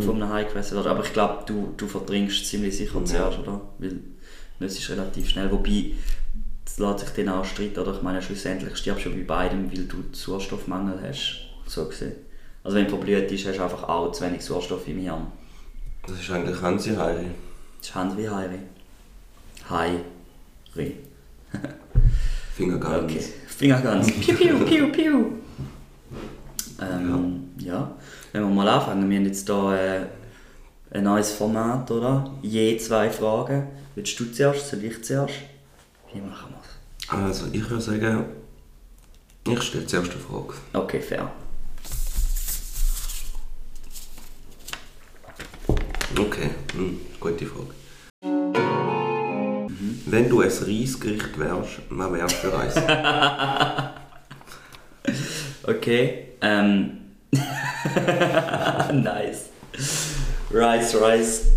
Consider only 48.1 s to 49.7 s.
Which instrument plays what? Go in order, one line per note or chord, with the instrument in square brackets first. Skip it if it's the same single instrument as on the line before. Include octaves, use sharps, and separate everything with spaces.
[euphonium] F#3 [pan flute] D4
[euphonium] E2 [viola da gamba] A2 C#3 F#3 [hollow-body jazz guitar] B3 A#4 B4 [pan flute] F#4
[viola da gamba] F4 [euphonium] A4 [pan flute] G#5
[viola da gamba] G#3 [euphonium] C4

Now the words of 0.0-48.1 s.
von einem Hai gefressen wird. Aber ich glaube, du, du vertrinkst ziemlich sicher zuerst, oder? Weil das ist relativ schnell. Wobei, das lässt sich dann auch streiten, oder? Ich meine, schlussendlich stirbst du bei beidem, weil du Sauerstoffmangel hast, so gesehen. Also wenn du verblüht bist, hast du einfach auch zu wenig Sauerstoff im Hirn. Das ist eigentlich Hansi Heiri. Das ist wie Heiri. Heiri. Finger ganz. Okay. Fingerguns. Piu, piu, piu, piu. Ähm, ja. Wenn wir mal anfangen, wir haben jetzt hier äh, ein neues Format, oder? Je zwei Fragen. Willst du zuerst, soll ich zuerst? Wie machen wir es? Also, ich würde sagen, ich stelle zuerst eine Frage. Okay, fair. Okay, hm, gute Frage.